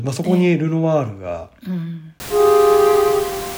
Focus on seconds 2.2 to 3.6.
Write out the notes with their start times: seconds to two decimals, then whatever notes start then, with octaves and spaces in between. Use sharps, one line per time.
2.31 F4 G4 G#4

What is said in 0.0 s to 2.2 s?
で、まあ、そこにルノワールがうん。